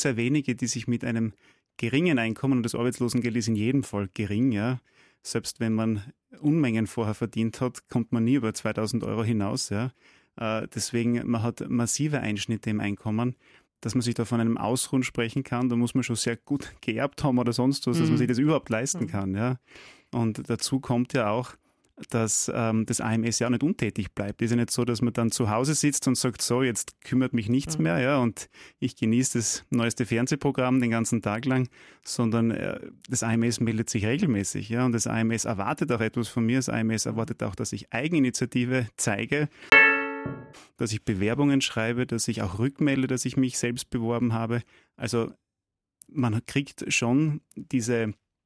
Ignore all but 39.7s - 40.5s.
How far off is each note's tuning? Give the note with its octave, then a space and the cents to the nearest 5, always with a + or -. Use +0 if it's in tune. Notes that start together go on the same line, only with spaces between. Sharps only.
C#4 +0 A4 +0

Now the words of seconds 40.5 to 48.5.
dass ich Bewerbungen schreibe, dass ich auch rückmelde, dass ich mich selbst beworben habe. Also man kriegt schon diese